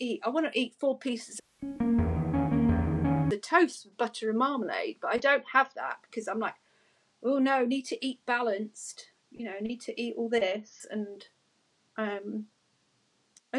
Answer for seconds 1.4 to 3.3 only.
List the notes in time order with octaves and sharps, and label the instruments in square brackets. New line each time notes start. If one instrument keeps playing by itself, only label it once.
[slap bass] C#4
A#3
E2
D#3
C#4
A#3
E2
D#3
C#4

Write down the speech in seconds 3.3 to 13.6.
of toast with butter and marmalade, but I don't have that because I'm like, oh no, need to eat balanced. You know, need to eat all this, and um, I